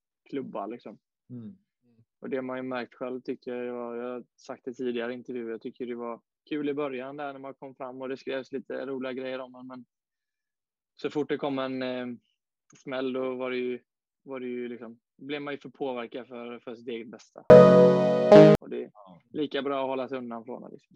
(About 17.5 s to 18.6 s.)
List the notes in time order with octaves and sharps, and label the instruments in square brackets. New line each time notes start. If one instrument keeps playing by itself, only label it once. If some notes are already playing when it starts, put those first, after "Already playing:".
Already playing: [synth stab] C#3 F#3 A3 B4 D#5
D#3 G#3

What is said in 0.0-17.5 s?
klubbar liksom. mm. Och det har man ju märkt själv tyckte jag. Jag har sagt det tidigare i intervjuer. Jag tycker det var kul i början där när man kom fram och det skrevs lite roliga grejer om en. Men så fort det kom en eh, smäll då var det ju, var det ju liksom, blev man ju för påverkad för, för sitt eget bästa.